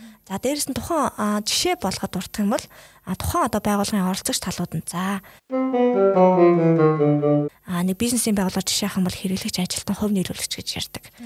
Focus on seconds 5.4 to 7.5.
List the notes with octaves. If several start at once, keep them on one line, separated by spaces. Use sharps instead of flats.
C4
B3
G3
F#3
F3
E3
D#3
D3
D3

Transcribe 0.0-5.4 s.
За дээрэс нь тухайн жишээ болгоод дурдах юм бол тухайн одоо байгууллагын оролцогч талууд нь за